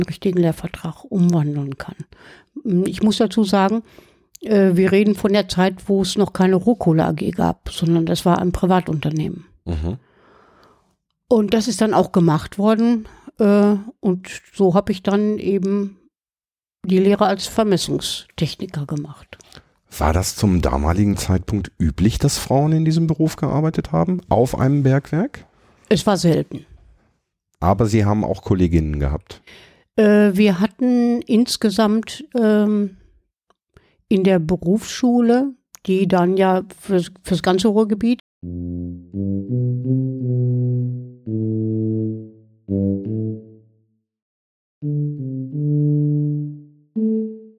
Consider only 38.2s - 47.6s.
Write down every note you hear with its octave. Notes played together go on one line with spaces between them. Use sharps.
F2
G2
B2
C3
B2
A2
G2
A2
D3
C3
D3
A3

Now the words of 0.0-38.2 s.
richtigen Lehrvertrag umwandeln kann. Mm, Ich muss dazu sagen, äh, wir reden von der Zeit, wo es noch keine Rohkohle AG gab, sondern das war ein Privatunternehmen. Mhm. Und das ist dann auch gemacht worden. Äh, und so habe ich dann eben die Lehre als Vermessungstechniker gemacht. War das zum damaligen Zeitpunkt üblich, dass Frauen in diesem Beruf gearbeitet haben? Auf einem Bergwerk? Es war selten. Aber Sie haben auch Kolleginnen gehabt. Äh, wir hatten insgesamt ähm, in der Berufsschule, die dann ja fürs, fürs ganze Ruhrgebiet